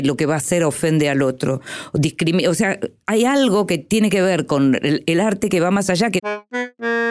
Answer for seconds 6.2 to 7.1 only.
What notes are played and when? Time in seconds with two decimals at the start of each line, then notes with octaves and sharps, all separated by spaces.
6.25 G#3
6.53 B3
6.82 A#3